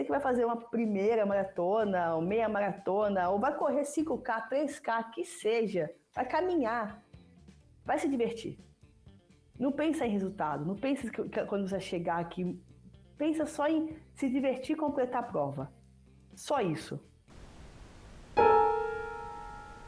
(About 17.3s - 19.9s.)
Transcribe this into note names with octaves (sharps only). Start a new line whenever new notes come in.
A4 A#4 G#5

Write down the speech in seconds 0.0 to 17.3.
que vai fazer uma primeira maratona, ou meia maratona, ou vai correr 5K, 3K, que seja, vai caminhar, vai se divertir. Não pensa em resultado, não pensa que, que quando você chegar aqui, pensa só em se divertir e completar a prova. Só isso.